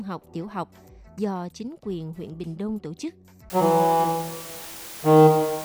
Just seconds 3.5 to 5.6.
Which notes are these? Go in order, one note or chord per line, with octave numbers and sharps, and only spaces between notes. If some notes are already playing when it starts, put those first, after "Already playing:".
F#3
E3
D#3